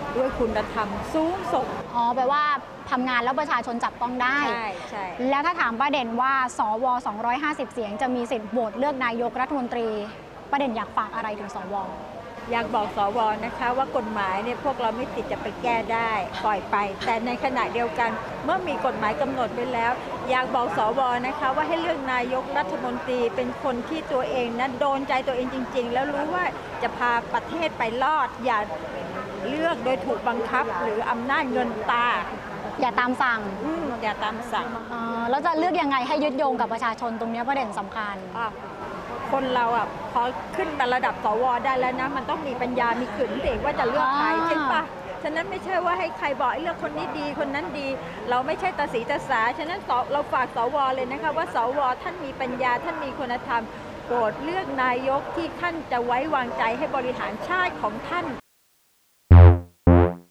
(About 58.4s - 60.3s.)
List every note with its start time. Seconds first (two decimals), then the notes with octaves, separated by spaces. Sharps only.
59.31 F2
59.87 F2